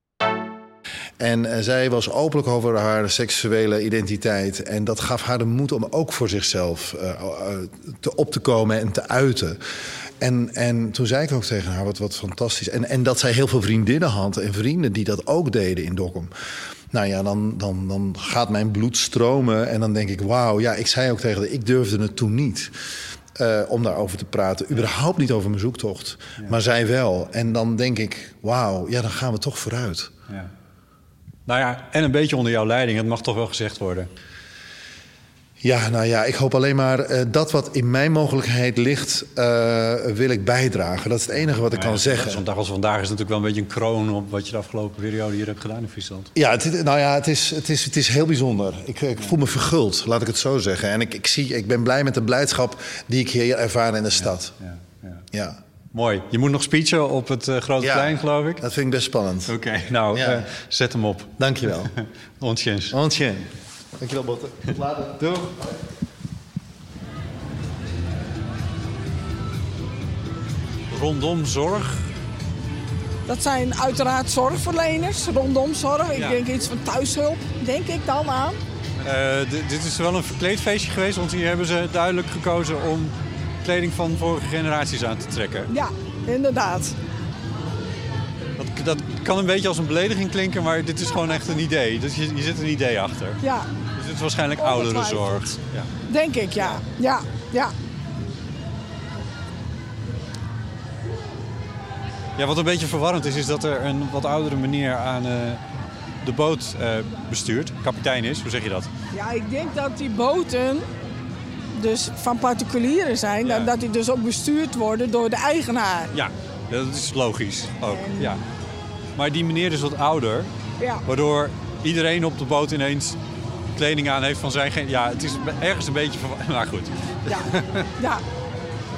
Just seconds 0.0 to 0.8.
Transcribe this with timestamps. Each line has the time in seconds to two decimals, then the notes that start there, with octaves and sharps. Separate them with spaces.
0.20 A2 F#3 A3 A4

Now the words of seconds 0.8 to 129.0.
en eh, zij was openlijk over haar seksuele identiteit. En dat gaf haar de moed om ook voor zichzelf eh, eh, te op te komen en te uiten. En, en toen zei ik ook tegen haar, wat, wat fantastisch. En, en dat zij heel veel vriendinnen had en vrienden die dat ook deden in Dokkum. Nou ja, dan, dan, dan gaat mijn bloed stromen en dan denk ik, wauw. Ja, ik zei ook tegen haar, ik durfde het toen niet. Uh, om daarover te praten. Überhaupt niet over mijn zoektocht. Maar zij wel. En dan denk ik, wauw, ja, dan gaan we toch vooruit. Ja. Nou ja, en een beetje onder jouw leiding. Het mag toch wel gezegd worden. Ja, nou ja, ik hoop alleen maar uh, dat wat in mijn mogelijkheid ligt, uh, wil ik bijdragen. Dat is het enige wat ik nou kan zeggen. Zo'n dag als vandaag is natuurlijk wel een beetje een kroon op wat je de afgelopen periode hier hebt gedaan in Friesland. Ja, het, nou ja, het is, het is, het is heel bijzonder. Ik, ik voel me verguld, laat ik het zo zeggen. En ik, ik, zie, ik ben blij met de blijdschap die ik hier ervaar in de stad. Ja, ja. ja. Mooi. Je moet nog speechen op het uh, Grote Ja, Plein, geloof ik. Dat vind ik best spannend. Oké, nou, Ja. eh, zet hem op. Dankjewel. Ontjens. Ontje. Dankjewel, Botte. Tot later. Doei. Rondom zorg. Dat zijn uiteraard zorgverleners, rondom zorg. Ik Ja. denk iets van thuishulp, denk ik dan aan. Eh, dit is wel een verkleedfeestje geweest, want hier hebben ze duidelijk gekozen om kleding van vorige generaties aan te trekken. Ja, inderdaad. Dat, dat kan een beetje als een belediging klinken, maar dit is gewoon echt een idee. Dus je, je zit een idee achter. Ja, Waarschijnlijk ouderenzorg. Ja. denk ik, ja. Ja, ja. ja, wat een beetje verwarrend is, is dat er een wat oudere meneer aan eh, de boot eh, bestuurt. Kapitein is, hoe zeg je dat? Ja, ik denk dat die boten dus van particulieren zijn. Ja. En dat die dus ook bestuurd worden door de eigenaar. Ja, dat is logisch ook. Ja. Maar die meneer is wat ouder, Ja, waardoor iedereen op de boot ineens kleding aan heeft van zijn... gen- Ja, het is ergens een beetje... Maar goed, ja, ja.